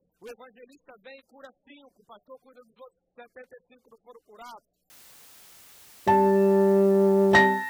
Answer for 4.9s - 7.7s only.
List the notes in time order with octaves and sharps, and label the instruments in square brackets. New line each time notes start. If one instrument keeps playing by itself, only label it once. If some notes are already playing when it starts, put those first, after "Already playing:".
[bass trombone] G3 [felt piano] A5
[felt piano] A5 A#6